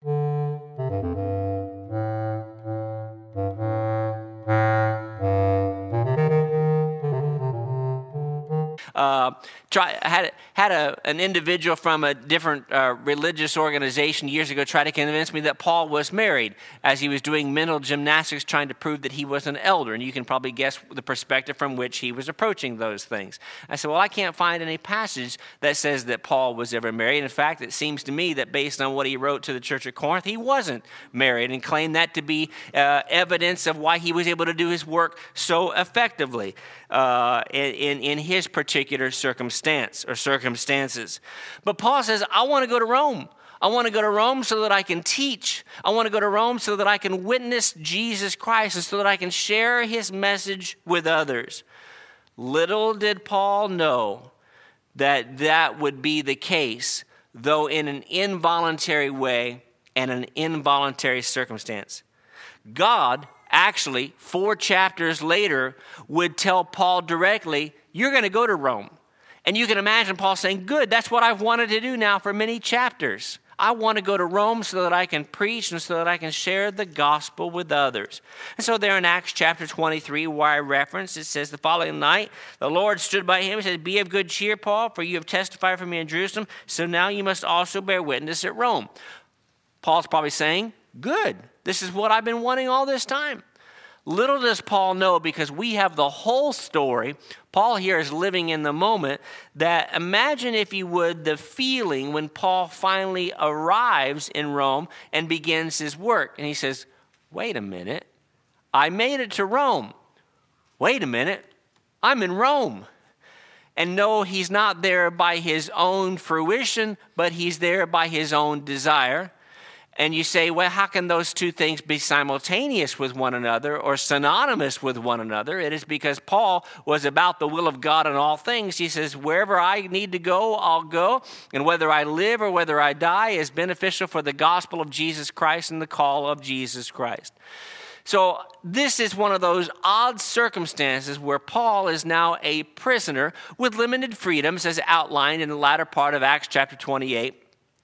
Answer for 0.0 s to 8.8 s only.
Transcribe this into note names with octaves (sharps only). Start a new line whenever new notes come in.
D3
C3
G2
F2
G2
A2
A2
G2
A2
A2
G2
A#2
C3
D#3
D#3
D#3
D3
C3
D3
C3
A#2
C3
D3
D#3